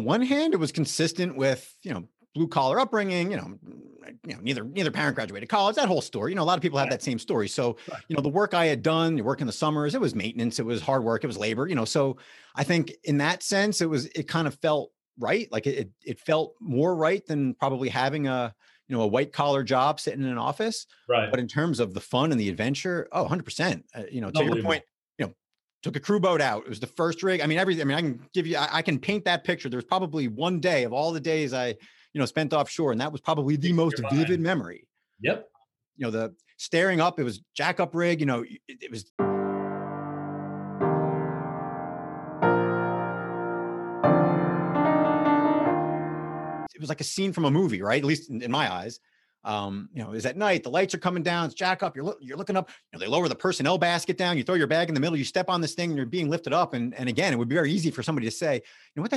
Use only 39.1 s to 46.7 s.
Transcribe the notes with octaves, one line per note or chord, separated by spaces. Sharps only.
G1 G2 D3 G4
F1 D#2 D#3 G4
A#1 A#2 F3 A#4
F1 D#2 D3 F3 D5
D4
D#4
D4
D4
D#4
D#4
D#2 D#3 F4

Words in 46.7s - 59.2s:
it was like a scene from a movie, right? At least in, in my eyes. Um, you know, is at night, the lights are coming down, it's jack up, you're lo- you're looking up, you know, they lower the personnel basket down, you throw your bag in the middle, you step on this thing and you're being lifted up. And and again, it would be very easy for somebody to say, you know, what the